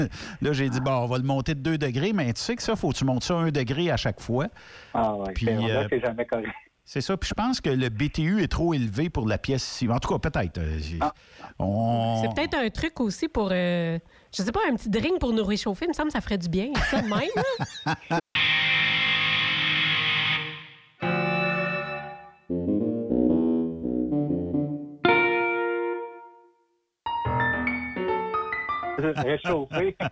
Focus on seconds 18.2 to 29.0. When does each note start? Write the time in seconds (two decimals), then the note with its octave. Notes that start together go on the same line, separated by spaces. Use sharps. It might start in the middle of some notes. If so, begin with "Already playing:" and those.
18.36 D#3 C4
21.02 D2 F3 F#4 D5 E6
22.49 F2
22.68 G#2
22.80 A#2
23.10 B1
23.29 E2
23.82 B1
24.11 D3
24.29 F2
24.53 D3
25.05 F4 A#4
27.06 A#5
27.25 E1
27.40 A6
27.53 E2
27.67 C#7
27.96 F#3
28.08 A4
28.34 D#6
28.52 B6
28.69 D6
28.83 F4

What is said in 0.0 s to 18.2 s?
là, j'ai dit, bon, on va le monter de 2 degrés, mais tu sais que ça, faut que tu montes ça 1 degré à chaque fois. Ah ouais, Puis, c'est euh, jamais correct. C'est ça. Puis je pense que le BTU est trop élevé pour la pièce ici. En tout cas, peut-être. Ah. on- C'est peut-être un truc aussi pour, euh, je sais pas, un petit drink pour nous réchauffer. Il me semble que ça ferait du bien. Ça de même, là.